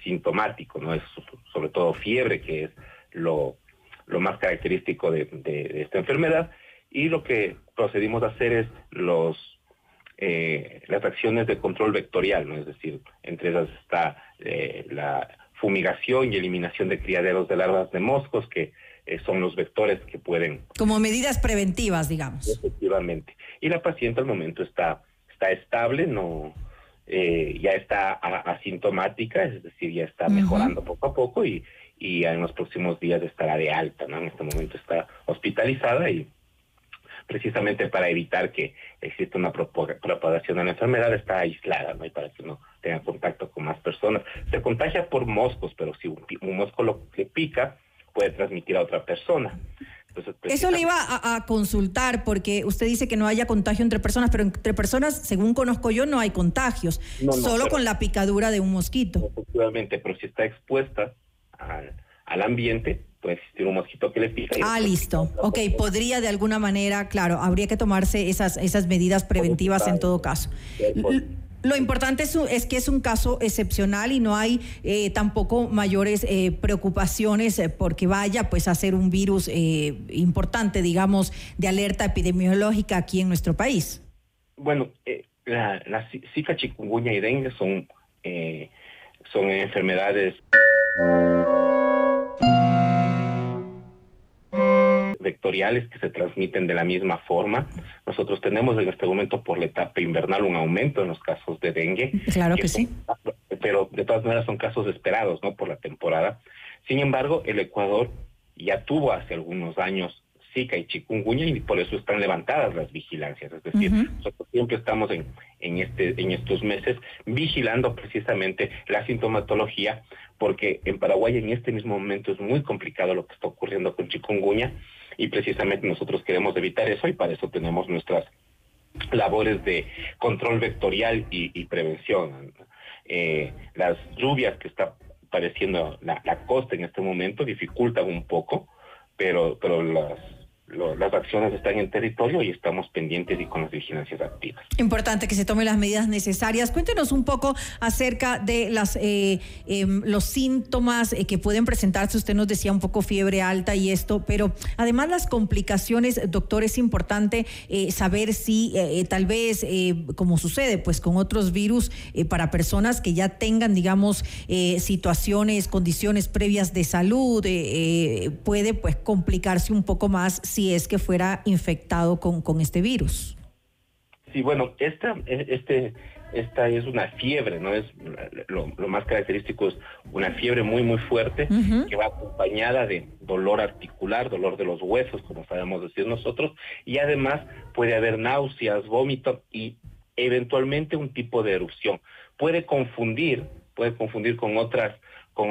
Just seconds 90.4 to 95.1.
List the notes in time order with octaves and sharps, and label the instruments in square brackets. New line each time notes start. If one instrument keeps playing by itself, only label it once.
[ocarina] C#5 [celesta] F#6 A6 A#6
[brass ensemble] F2 C4 [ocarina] D5
[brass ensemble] C4 B4 C#5
[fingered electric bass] B2 B3 [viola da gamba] F3 F#3 [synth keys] F5
[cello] G3 [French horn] C5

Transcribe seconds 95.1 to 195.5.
vectoriales que se transmiten de la misma forma. Nosotros tenemos en este momento por la etapa invernal un aumento en los casos de dengue. Claro que, sí. Pero de todas maneras son casos esperados, ¿no? Por la temporada. Sin embargo, el Ecuador ya tuvo hace algunos años Zika y chikungunya y por eso están levantadas las vigilancias. Es decir, nosotros siempre estamos en, en, este, en estos meses vigilando precisamente la sintomatología, porque en Paraguay en este mismo momento es muy complicado lo que está ocurriendo con chikungunya y precisamente nosotros queremos evitar eso y para eso tenemos nuestras labores de control vectorial y, prevención. Eh, las lluvias que está apareciendo la, la costa en este momento dificultan un poco, pero, pero las las acciones están en territorio y estamos pendientes y con las vigilancias activas. Importante que se tomen las medidas necesarias. Cuéntenos un poco acerca de las eh, em, los síntomas eh, que pueden presentarse. Usted nos decía un poco fiebre alta y esto, pero además las complicaciones, doctor, es importante eh, saber si tal vez, como sucede pues con otros virus, para personas que ya tengan, digamos, situaciones, condiciones previas de salud, puede pues complicarse un poco más si es que fuera infectado con, con este virus. Sí, bueno, esta, este, esta es una fiebre, ¿no? Es lo, más característico es una fiebre muy, muy fuerte que va acompañada de dolor articular, dolor de los huesos, como sabemos decir nosotros, y además puede haber náuseas, vómito y eventualmente un tipo de erupción. Puede confundir, puede confundir con otras con